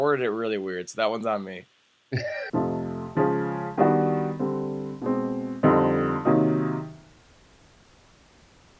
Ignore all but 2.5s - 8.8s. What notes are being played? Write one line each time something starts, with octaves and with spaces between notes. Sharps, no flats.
F2 C3 F3 A3
C#3 F3 G#3
D#3 G3 B3 D4 F#4
D3 G3 C4
B2 G#3 C4
F2 D3 G3 C4 D#4
C3 D#3 F#3 A#3 D#4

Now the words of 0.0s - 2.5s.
worded it really weird, so that one's on me.